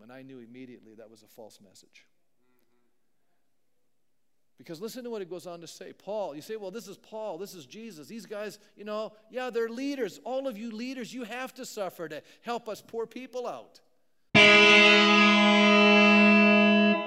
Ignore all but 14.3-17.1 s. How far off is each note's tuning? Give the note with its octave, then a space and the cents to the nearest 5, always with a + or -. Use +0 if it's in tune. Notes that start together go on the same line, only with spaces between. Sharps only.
G#3 +0 E4 +25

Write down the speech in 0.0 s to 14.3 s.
And I knew immediately that was a false message. Because listen to what it goes on to say. Paul, you say, well, this is Paul, this is Jesus. These guys, you know, yeah, they're leaders. All of you leaders, you have to suffer to help us poor people out.